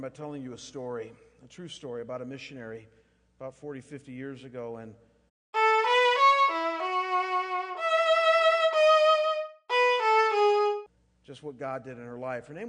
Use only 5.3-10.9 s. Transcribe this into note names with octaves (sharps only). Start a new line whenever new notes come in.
A4
B4
C#5
E4
F#4
E5
D#5
B4
A4
G#4